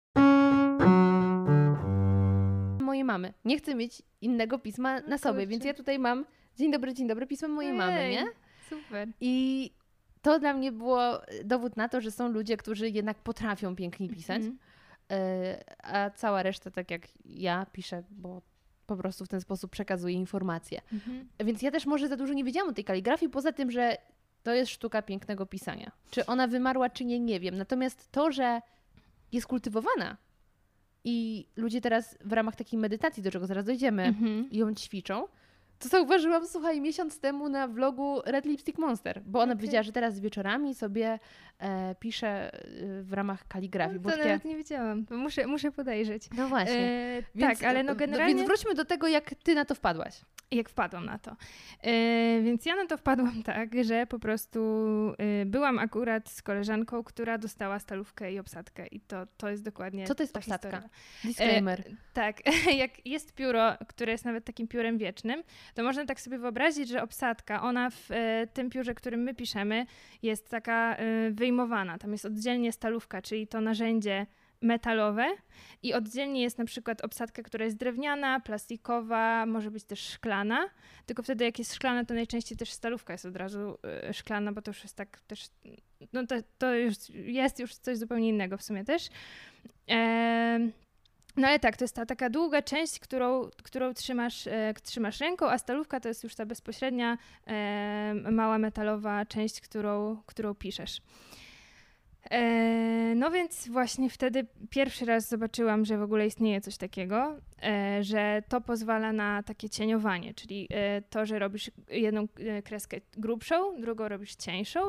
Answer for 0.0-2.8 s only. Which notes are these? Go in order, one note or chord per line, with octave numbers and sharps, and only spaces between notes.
C#4
F#3
D3
G2